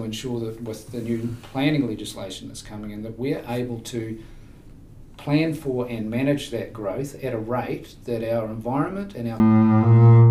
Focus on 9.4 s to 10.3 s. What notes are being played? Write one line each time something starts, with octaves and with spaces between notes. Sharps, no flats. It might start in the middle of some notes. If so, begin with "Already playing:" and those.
Already playing: A2
A#2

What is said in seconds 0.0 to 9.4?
ensure that with the new planning legislation that's coming in, that we're able to plan for and manage that growth at a rate that our environment and our